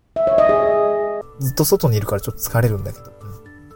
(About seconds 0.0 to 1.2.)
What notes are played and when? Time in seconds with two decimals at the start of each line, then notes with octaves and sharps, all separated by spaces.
0.16 E5
0.27 C#5
0.38 D#5
0.49 G#4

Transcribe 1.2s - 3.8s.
ずっと外にいるからちょっと疲れるんだけど。